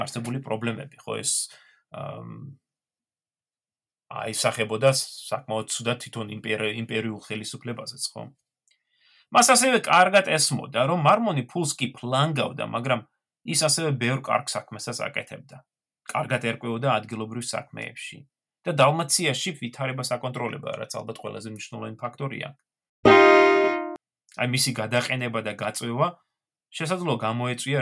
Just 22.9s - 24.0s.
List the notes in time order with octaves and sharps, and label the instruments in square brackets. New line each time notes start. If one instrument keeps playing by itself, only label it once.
[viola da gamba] D#4 F4 [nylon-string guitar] G4 D#5